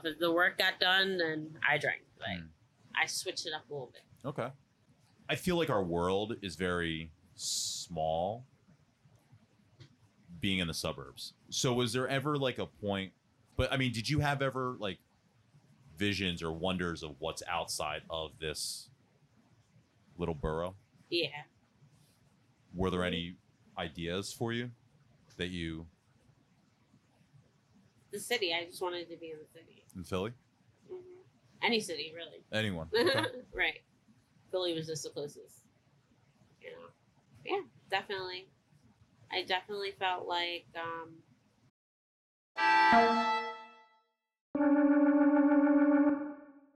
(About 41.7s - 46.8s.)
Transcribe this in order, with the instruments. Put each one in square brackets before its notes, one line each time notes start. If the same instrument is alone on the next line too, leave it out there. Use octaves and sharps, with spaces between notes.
[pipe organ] E4 G4 [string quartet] A5
[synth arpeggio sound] A#3 [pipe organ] E5
[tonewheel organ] C#4 D4